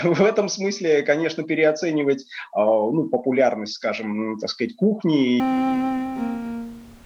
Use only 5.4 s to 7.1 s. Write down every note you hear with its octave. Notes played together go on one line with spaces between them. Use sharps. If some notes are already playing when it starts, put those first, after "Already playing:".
Already playing: C4
A#3